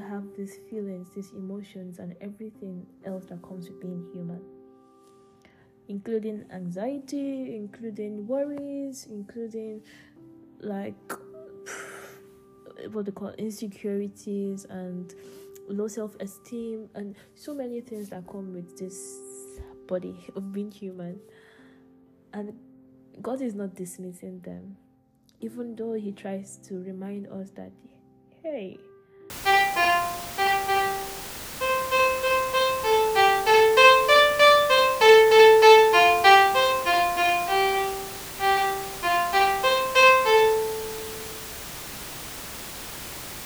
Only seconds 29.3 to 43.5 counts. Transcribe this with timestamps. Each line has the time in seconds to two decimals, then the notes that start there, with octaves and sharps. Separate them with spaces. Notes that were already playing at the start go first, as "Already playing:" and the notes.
29.45 G4
29.76 F4
30.38 G4
30.68 G4
31.61 C5
31.91 C5
32.23 C5
32.54 C5
32.84 A4
33.15 G4
33.46 A4
33.77 C5
34.08 D5
34.39 D5
34.70 C5
35.01 A4
35.31 A4
35.62 A4
35.93 F4
36.24 G4
36.55 C5
36.86 F4
37.17 F4
37.47 G4
38.40 G4
39.03 F4
39.33 G4
39.63 C5
39.95 C5
40.25 A4